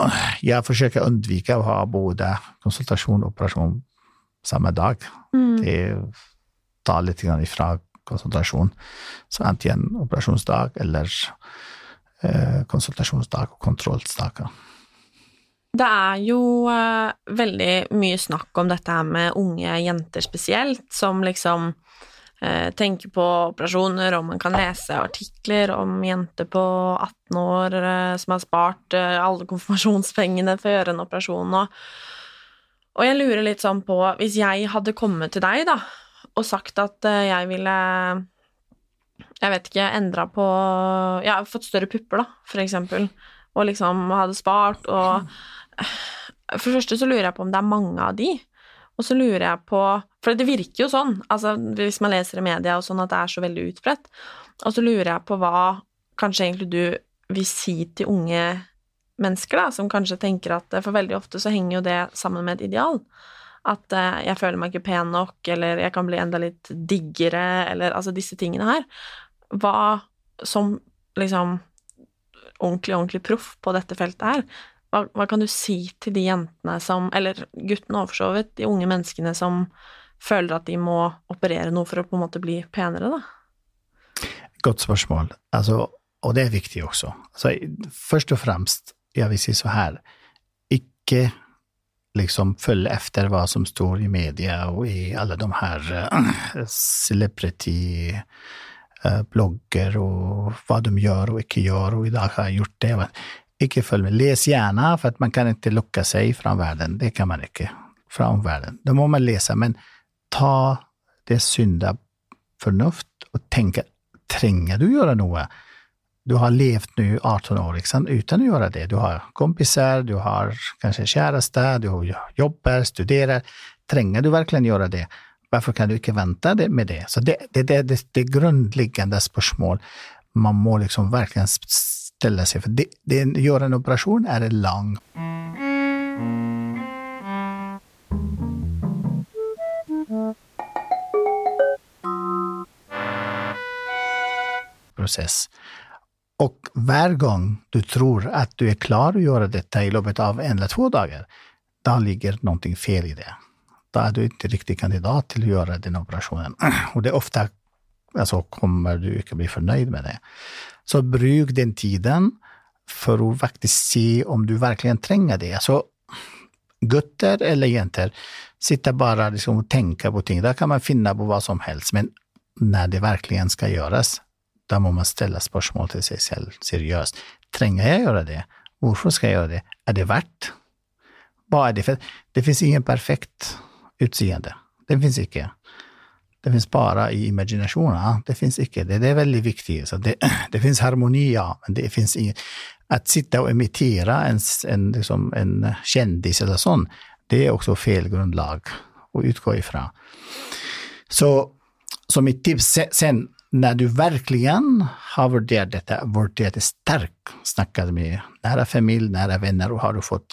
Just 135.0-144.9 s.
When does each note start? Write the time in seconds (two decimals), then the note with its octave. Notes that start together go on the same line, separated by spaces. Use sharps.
135.16 E3
135.57 C#4
136.17 A#2
136.76 C4
137.24 G3
138.11 D#2 G3 G#3
138.38 E2 C#3 A#3
138.62 E2
138.82 D3 F3 G3 G#3
139.04 C#3 E3 G3 A#3
139.35 A4
139.58 E5
139.89 D#4
140.09 A3
140.59 G#5
140.76 G#5
140.91 F#5
141.14 G#4
141.26 G5
141.46 F#5
141.59 C#5
142.04 F#3 F4 C6 D#6 E6
142.90 G#2 B2 D4
143.53 B4
143.90 F#5